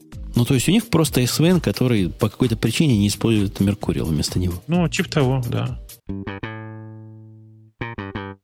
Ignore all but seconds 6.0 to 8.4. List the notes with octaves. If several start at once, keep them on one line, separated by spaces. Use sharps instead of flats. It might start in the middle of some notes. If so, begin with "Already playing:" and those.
G2
G2
A2
A#2
G2
G2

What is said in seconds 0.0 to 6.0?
Ну, то есть у них просто SVN, который по какой-то причине не использует Меркуриал вместо него. Ну, типа того, да.